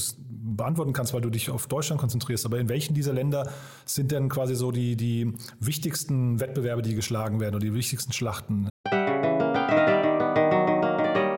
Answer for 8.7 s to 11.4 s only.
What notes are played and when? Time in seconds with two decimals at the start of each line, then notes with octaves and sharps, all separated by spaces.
8.85 G5
8.92 G3 E5 F#5
9.07 C#3
9.23 E3
9.40 A#3
9.54 B3 F5 G5
9.69 D#3 E5
9.77 D#5 F5
9.87 G3 D5 E5
10.03 D#3
10.20 B3
10.36 D#3
10.51 F#3
10.67 D#3
10.82 A#3
10.98 D#3
11.04 D5
11.15 G3 C#5 D#5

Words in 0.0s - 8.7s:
es beantworten kannst, weil du dich auf Deutschland konzentrierst, aber in welchen dieser Länder sind denn quasi so die, die wichtigsten Wettbewerbe, die geschlagen werden oder die wichtigsten Schlachten?